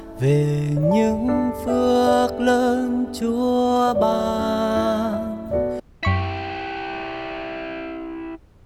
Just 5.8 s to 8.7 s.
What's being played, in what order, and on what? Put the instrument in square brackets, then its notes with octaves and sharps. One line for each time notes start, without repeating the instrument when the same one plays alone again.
[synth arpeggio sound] F#2 C#6 B6 [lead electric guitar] E4 G4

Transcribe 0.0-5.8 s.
về những phước lớn chúa ban